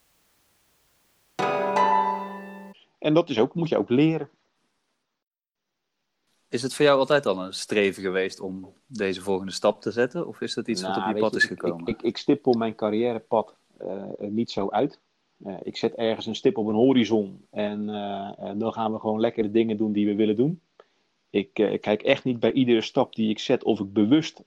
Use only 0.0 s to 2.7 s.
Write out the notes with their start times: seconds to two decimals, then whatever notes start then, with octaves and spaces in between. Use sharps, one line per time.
1.39 C3 G3 B3 G#4
1.76 F3 A5 B5